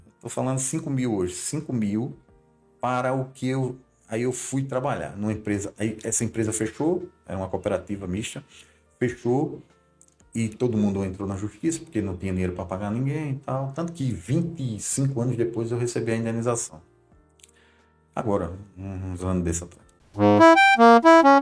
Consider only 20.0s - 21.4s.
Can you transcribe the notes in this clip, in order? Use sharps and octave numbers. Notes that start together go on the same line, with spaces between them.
G#2
E4
G5
A#3
E4
C#4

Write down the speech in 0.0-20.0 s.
Estou falando 5 mil hoje. 5 mil para o que eu Aí eu fui trabalhar numa empresa. Aí essa empresa fechou, era uma cooperativa mista, fechou e todo mundo entrou na justiça porque não tinha dinheiro para pagar ninguém e tal. Tanto que 25 anos depois eu recebi a indenização. Agora, uns anos desse atrás.